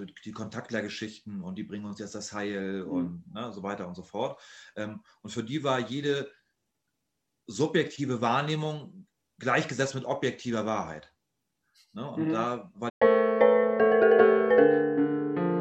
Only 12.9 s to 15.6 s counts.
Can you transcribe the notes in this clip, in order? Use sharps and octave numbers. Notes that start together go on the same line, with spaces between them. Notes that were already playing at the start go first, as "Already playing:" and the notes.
A3 A#4 C5
A3 B4 C#5
A3 A4
A#4
G4 A4
A#4
A3 G4 A4
B4
D3 G#4 A#4
D3
F3